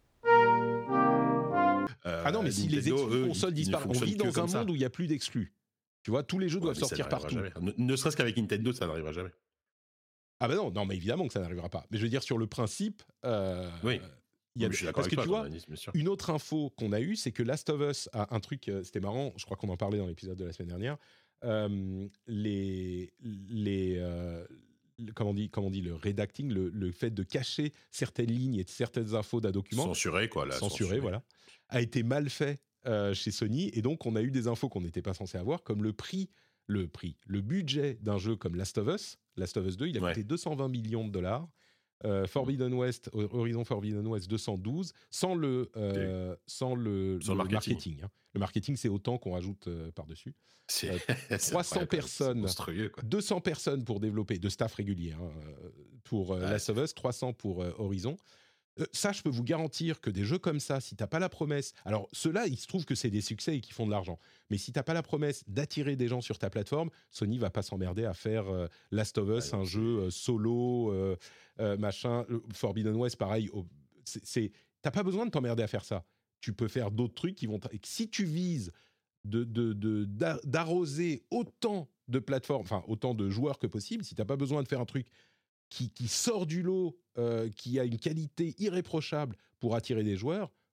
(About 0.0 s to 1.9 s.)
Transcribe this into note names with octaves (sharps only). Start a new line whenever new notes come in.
A#2 G3 A#3 A#4
C3 D#3 G3 A#3 G4
G2 G3 C4 F4